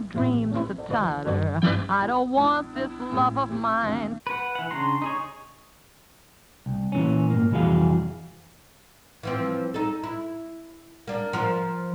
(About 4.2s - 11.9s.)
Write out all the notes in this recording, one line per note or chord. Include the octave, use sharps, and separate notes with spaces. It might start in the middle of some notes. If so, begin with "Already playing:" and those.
B4 F#5
E3 F#5
C#3 D4 A#5 C6
D#4 G#4 C#5
C2
A#2 E3 C#4
G#2 A#3
C2 F2 E3 F#4 G#4 F5
E3 F3 C4
D#4 A4
E4
A#3 D4
F3 A#4